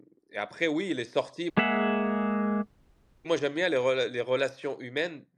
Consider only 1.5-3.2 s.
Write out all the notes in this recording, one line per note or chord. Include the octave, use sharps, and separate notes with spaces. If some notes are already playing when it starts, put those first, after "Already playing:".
G#3 A#3 G#4 E5 F#5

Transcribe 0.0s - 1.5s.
et, après, oui, les sorties.